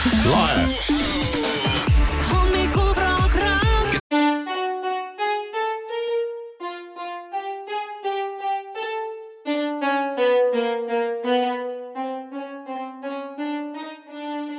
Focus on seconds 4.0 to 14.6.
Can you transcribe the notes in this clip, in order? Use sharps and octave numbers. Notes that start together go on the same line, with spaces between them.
D4
F#4
F#4
G#4
A4
A#4
F4
F4
G4
G#4
G4
G4
A4
D4
C#4
B3
A#3
A#3
B3
C4
C#4
C4
C#4
D4
D#4
D4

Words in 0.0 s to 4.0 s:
lahe. hommikuprogramm.